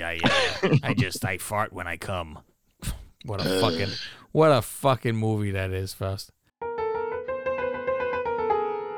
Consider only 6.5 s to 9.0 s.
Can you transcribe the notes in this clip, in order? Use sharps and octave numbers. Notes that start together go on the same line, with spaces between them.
A#4
A4
A#4
B4
C5
C5
B4
C5
B4
C5
B4
B4
A#4
A4
G#4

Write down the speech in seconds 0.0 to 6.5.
I uh, I just I fart when I come. What a fucking what a fucking movie that is, Faust.